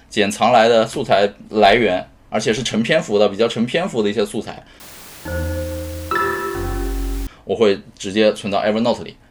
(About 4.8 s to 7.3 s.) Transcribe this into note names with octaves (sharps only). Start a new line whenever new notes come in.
E2 D#4 C5
F4 G4 B4 E6 A6
F#1 C#4